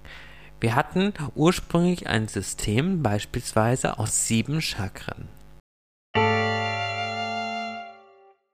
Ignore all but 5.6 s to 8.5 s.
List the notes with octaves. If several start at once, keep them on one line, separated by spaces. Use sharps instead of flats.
G#2 A3 G4 A4 C#5 D5 F5 A5